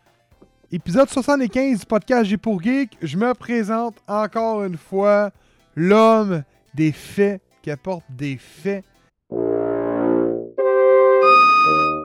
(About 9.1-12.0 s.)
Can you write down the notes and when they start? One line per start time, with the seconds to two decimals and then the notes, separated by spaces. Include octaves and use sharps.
9.32 A#1
10.58 G4 C5
11.24 D#6
11.64 D#2